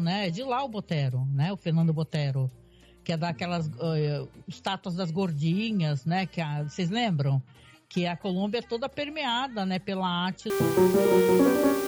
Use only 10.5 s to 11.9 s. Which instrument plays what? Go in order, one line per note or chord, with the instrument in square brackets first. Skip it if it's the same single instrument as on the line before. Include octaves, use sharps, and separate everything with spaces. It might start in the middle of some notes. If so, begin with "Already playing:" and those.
Already playing: [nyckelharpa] G4
[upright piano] E3
F#3
[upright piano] G3 [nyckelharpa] A#4
[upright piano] G3
F#3
F#3
C#4
[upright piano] B3 [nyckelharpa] G4
[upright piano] D4
C#4